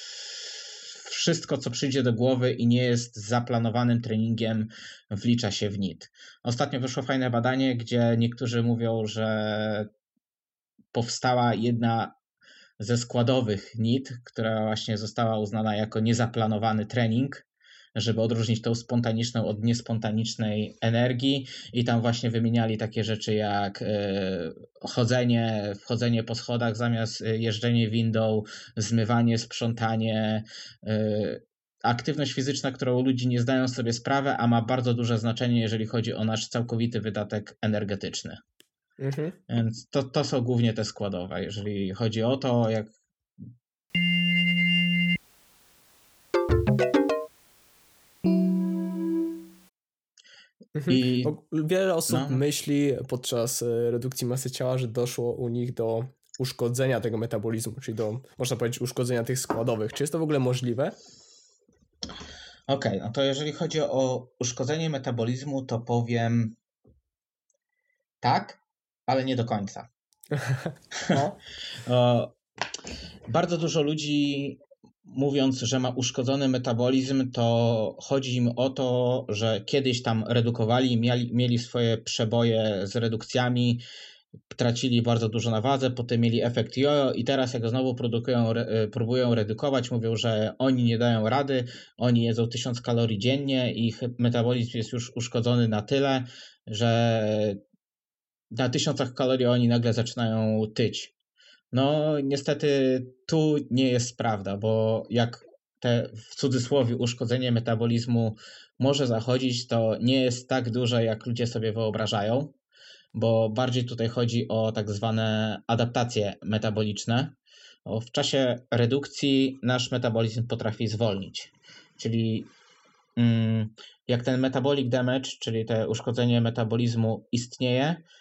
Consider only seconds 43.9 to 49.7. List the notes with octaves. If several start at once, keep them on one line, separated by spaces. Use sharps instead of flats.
F3
F4 G4 C5 A5 D6
D2 G2 A#2 F4 A4
C3 G#3
F#4 B4 D#5 E5
C#4 D4 G4 A#4 C5 G#5
A#4 D#5 C6
F#3 E4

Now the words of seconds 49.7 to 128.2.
Mhm. I... Wiele osób no. myśli podczas e, redukcji masy ciała, że doszło u nich do uszkodzenia tego metabolizmu, czyli do, można powiedzieć, uszkodzenia tych składowych. Czy jest to w ogóle możliwe? Okej, okay, no to jeżeli chodzi o uszkodzenie metabolizmu, to powiem tak, ale nie do końca. no. o, bardzo dużo ludzi mówiąc, że ma uszkodzony metabolizm, to chodzi im o to, że kiedyś tam redukowali, mieli, mieli swoje przeboje z redukcjami, tracili bardzo dużo na wadze, potem mieli efekt jojo i teraz jak znowu produkują, e, próbują redukować, mówią, że oni nie dają rady, oni jedzą 1000 kalorii dziennie, ich metabolizm jest już uszkodzony na tyle, że na tysiącach kalorii oni nagle zaczynają tyć. No, niestety tu nie jest prawda, bo jak te w cudzysłowie uszkodzenie metabolizmu może zachodzić, to nie jest tak duże, jak ludzie sobie wyobrażają, bo bardziej tutaj chodzi o tak zwane adaptacje metaboliczne. W czasie redukcji nasz metabolizm potrafi zwolnić, czyli mm, jak ten metabolic damage, czyli te uszkodzenie metabolizmu istnieje,